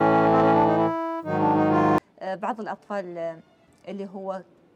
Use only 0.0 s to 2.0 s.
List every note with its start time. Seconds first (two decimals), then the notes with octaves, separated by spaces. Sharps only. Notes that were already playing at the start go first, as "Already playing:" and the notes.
Already playing: A2 E3 C#4
0.30 C4
0.42 C#4
0.54 D4
0.65 D#4
0.77 E4
1.23 G#2 D#3 F#3 D#4
1.39 D4
1.55 D#4
1.70 F4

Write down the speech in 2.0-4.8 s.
آه، بعض الأطفال آه، اللي هو